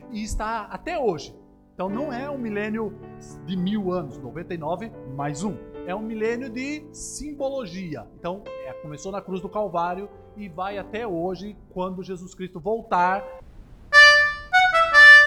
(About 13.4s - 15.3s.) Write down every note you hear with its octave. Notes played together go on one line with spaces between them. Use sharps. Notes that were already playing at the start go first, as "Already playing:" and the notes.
D5
F#5
E5
D5